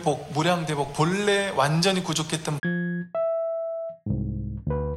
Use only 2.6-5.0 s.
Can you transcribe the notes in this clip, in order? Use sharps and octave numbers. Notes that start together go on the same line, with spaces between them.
F3 G#6
E5
C2 G#2
D2 B4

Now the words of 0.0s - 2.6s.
복, 무량대복, 본래 완전히 구족했던